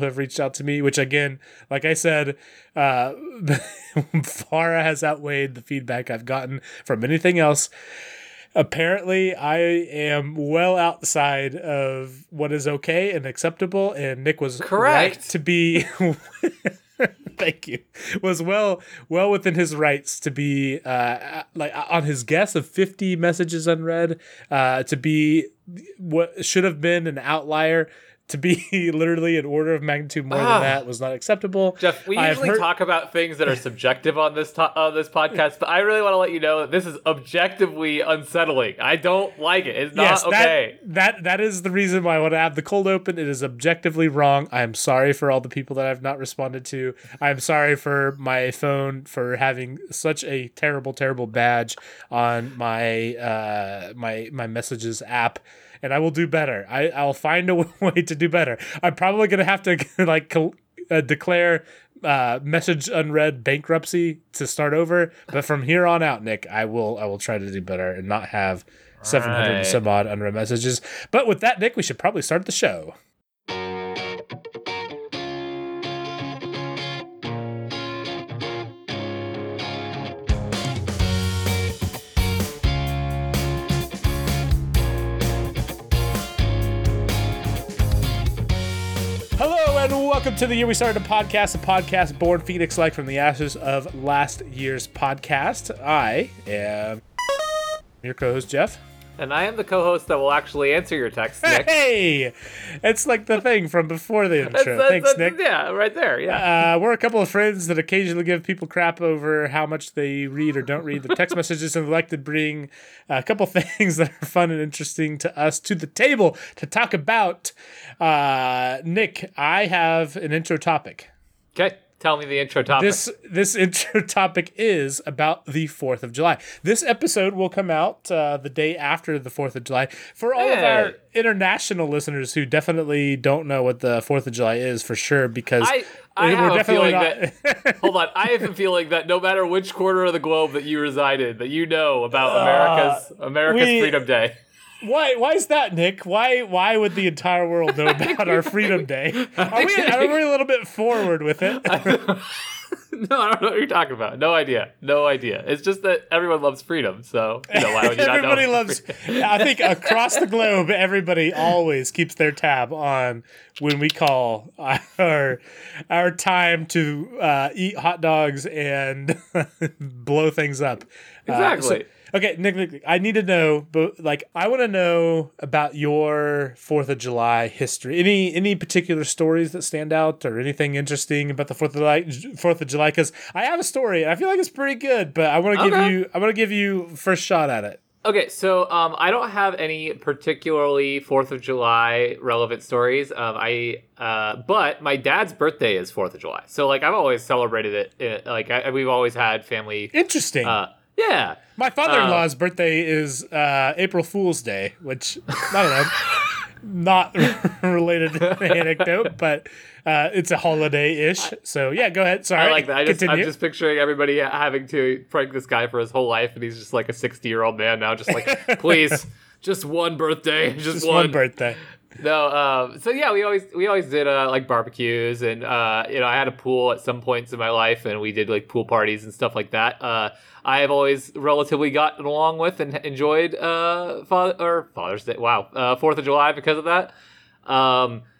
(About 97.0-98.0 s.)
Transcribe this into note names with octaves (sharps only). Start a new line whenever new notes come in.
B5
C#5
D#5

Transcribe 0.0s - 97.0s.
who have reached out to me, which again, like I said, uh, far has outweighed the feedback I've gotten from anything else. Apparently, I am well outside of what is okay and acceptable, and Nick was Correct. right to be. Thank you. Was well well within his rights to be uh, like on his guess of 50 messages unread uh, to be what should have been an outlier to be literally an order of magnitude more Ah. than that was not acceptable. Jeff, we usually heard- talk about things that are subjective on this to- on this podcast, but I really want to let you know that this is objectively unsettling. I don't like it. It's not Yes, okay. that, that that is the reason why I want to have the cold open. It is objectively wrong. I am sorry for all the people that I've not responded to. I am sorry for my phone for having such a terrible, terrible badge on my uh, my my messages app. And I will do better. I, I'll find a way to do better. I'm probably gonna have to like uh, declare uh, message unread bankruptcy to start over. But from here on out, Nick, I will I will try to do better and not have 700 and Right. some odd unread messages. But with that, Nick, we should probably start the show. Welcome to the year we started a podcast, a podcast born phoenix like from the ashes of last year's podcast. I am